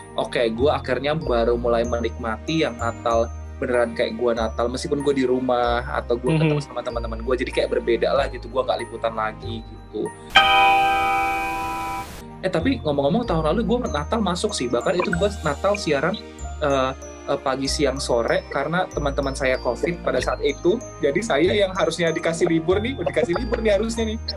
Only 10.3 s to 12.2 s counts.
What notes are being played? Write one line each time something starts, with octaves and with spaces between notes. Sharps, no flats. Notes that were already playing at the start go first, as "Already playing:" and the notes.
E4 G4 B4 D#5 G5